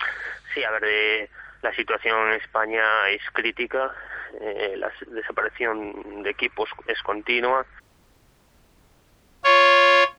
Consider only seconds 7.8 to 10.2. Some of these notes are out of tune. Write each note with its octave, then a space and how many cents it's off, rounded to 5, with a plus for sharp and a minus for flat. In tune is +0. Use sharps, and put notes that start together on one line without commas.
F4 +0 C#5 +0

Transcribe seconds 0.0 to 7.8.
Sí, a ver, eh, la situación en España es crítica, eh, la desaparición de equipos es continua,